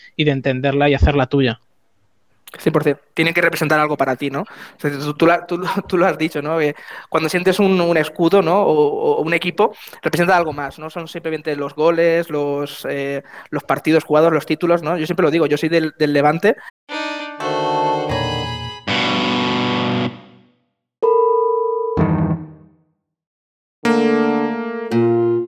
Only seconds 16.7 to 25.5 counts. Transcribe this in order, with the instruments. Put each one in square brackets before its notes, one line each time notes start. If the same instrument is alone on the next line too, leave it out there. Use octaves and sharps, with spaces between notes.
[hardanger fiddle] D4 D#4
[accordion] D3 D#3 [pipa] A3 [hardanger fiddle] F#4 C5
[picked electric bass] E1 A#2 [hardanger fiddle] G#4 B5 [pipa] C#5 A#5
[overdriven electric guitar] G2 B2
[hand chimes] A4 A#4 B5
[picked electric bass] E2 G2 D#3
[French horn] D3 [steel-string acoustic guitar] A3 [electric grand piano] A#3
[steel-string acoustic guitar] A#2 [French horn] F4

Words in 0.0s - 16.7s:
y de entenderla y hacerla tuya. 100%. Tienen que representar algo para ti, ¿no? Tú, tú tú- lo has dicho, ¿no? Cuando sientes un, un escudo, ¿no? O, o un equipo, representa algo más, ¿no? Son simplemente los goles, los, eh, los partidos jugados, los títulos, ¿no? Yo siempre lo digo, yo soy del, del Levante